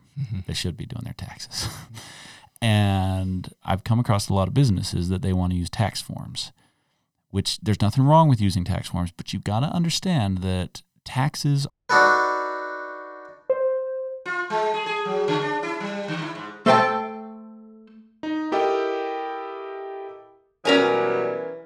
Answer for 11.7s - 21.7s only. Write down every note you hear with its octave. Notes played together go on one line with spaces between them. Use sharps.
D4 D#4 F#4 A4 B4
C5
F4
G#3
G#4
G#4
F#3
C#3
D4
E4
G3
D3
E4
G#2
A3 A4 C5 D#5 G5 A5
D#4
E4 G4 A4 A#4 D#5 G5
B2 E3 F#3 G3 C#4 A#4 G#5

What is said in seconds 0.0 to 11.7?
mm-hmm. they should be doing their taxes. and I've come across a lot of businesses that they want to use tax forms which there's nothing wrong with using tax forms, but you've got to understand that taxes